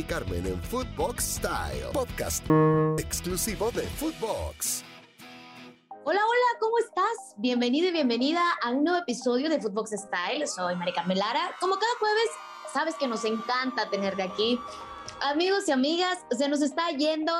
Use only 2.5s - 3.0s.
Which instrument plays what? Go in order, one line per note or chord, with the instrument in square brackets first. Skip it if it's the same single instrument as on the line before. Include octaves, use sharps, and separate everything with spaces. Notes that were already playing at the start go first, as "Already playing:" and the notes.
Already playing: [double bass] D#3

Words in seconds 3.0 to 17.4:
exclusivo de Footbox. Hola, hola, ¿cómo estás? Bienvenido y bienvenida a un nuevo episodio de Footbox Style. Soy Mari Carmen Lara. Como cada jueves, sabes que nos encanta tenerte aquí amigos y amigas, se nos está yendo